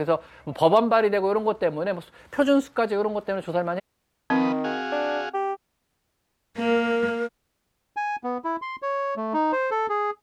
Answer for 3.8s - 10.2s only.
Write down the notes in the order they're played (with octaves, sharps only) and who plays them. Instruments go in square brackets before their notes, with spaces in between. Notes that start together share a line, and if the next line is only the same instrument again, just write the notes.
[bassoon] D#3 [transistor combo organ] F3 B4 D#5 [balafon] C4
[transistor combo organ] F#4 G#4 F5
[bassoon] D4
G4
[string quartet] A#3 [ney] A#4
[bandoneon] G#5
B3
E4
C6
C#5
A3
D#4
C5
A4
G#4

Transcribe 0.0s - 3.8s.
그래서 뭐 법안 발의되고 이런 것 때문에 뭐 표준 수까지 이런 것 때문에 조사를 많이